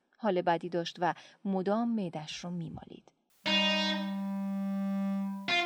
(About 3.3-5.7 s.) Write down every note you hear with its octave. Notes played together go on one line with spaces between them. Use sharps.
G3 D#4
F4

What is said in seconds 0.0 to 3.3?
حال بدی داشت و مدام معدش رو میمالید.